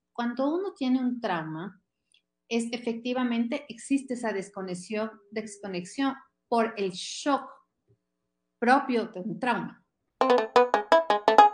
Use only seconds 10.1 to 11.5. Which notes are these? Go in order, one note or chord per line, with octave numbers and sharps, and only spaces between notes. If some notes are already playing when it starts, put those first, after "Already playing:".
C4
B3
A3
B3
G#3
E4
G#3
A3
G#4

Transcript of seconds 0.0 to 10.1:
Cuando uno tiene un trauma, es efectivamente existe esa desconexión, desconexión por el shock propio de un trauma.